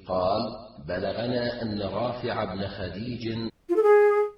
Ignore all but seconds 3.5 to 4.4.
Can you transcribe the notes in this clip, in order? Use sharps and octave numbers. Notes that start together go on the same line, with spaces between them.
F4
A4
G#4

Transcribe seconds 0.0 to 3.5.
قال بلغنا أن رافع بن خديج